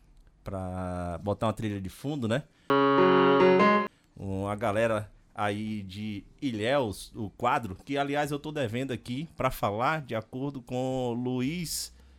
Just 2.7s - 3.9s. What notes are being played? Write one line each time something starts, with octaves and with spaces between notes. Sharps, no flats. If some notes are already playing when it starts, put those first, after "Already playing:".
Already playing: C#3
F#3
F#3
G#3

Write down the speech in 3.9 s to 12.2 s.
Uma galera aí de Ilhéus, o quadro, que aliás eu tô devendo aqui pra falar de acordo com Luiz.